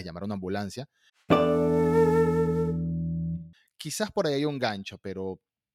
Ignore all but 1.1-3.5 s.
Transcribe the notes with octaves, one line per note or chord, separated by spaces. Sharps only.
E2 D4 A4 D5